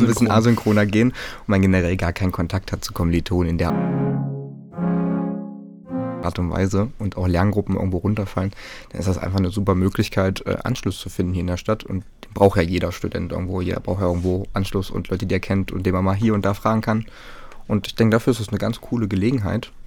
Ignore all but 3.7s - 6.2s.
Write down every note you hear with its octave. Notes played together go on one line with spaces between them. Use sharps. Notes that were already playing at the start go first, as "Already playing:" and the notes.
Already playing: C#3 F3 G#3 C4
F3 G#3 C#4
A#2 F3 C4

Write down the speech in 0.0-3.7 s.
ein bisschen asynchroner gehen und man generell gar keinen Kontakt hat zu Kommilitonen in der